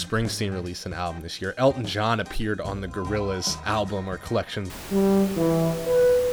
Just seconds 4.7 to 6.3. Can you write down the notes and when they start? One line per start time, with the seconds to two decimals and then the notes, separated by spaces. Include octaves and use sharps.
4.91 G3
5.37 E3
5.86 B4